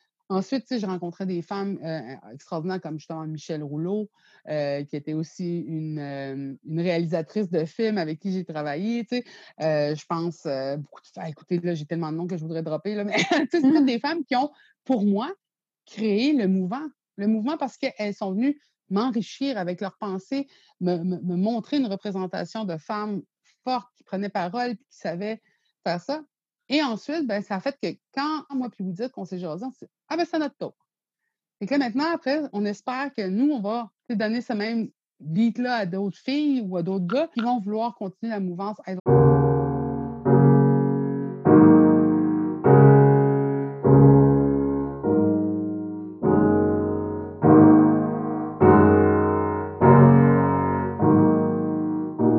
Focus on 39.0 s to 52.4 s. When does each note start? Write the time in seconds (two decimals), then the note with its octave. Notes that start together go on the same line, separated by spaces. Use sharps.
39.06 D#2 C#3 A#3 F#4 A#4
40.25 C#3 F#3 A#3
41.45 G#2 D#3 F#3 A#3 D#4
42.64 C#3 G#3 F#4 A#4
43.83 C#2 C#3 G#3 C#4 A#4
45.03 G#2 F#3 D#4 A#4
46.22 F#1 F#2 D#3 G#3 F#4
47.42 G#1 G#2 D#3 A#3
48.60 F#2 D#3 G#3 F#4
49.80 F#1 F#2 C#3 F#3 A#3
50.99 G#2 D#3 F#3 A#3
52.19 A#2 A#3 D#4 F#4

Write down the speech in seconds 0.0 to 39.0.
Ensuite, tu sais, j'ai rencontré des femmes euh, extraordinaires comme justement Michel Rouleau, euh, qui était aussi une, euh, une, réalisatrice de films avec qui j'ai travaillé. Tu sais. je pense beaucoup de femmes. Écoutez, là, j'ai tellement de noms que je voudrais dropper, là, mais c'est mmh. des femmes qui ont, pour moi, créé le mouvement. Le mouvement parce qu'elles sont venues m'enrichir avec leurs pensées, me, montrer une représentation de femmes fortes qui prenaient parole et qui savaient faire ça. Et ensuite, ben, ça a fait que quand moi puis vous dites qu'on s'est jasé, on s'est ah ben c'est notre tour. Et que maintenant, après, on espère que nous, on va donner ce même beat-là à d'autres filles ou à d'autres gars qui vont vouloir continuer la mouvance Idle